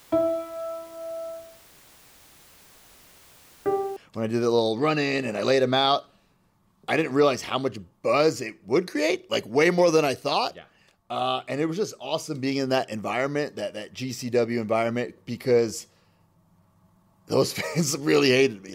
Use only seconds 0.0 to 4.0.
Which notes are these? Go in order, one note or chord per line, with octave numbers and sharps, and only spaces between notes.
E4
G4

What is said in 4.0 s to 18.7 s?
when I did the little run in and I laid him out. I didn't realize how much buzz it would create, like way more than I thought. Yeah. Uh, and it was just awesome being in that environment, that that GCW environment, because those fans really hated me.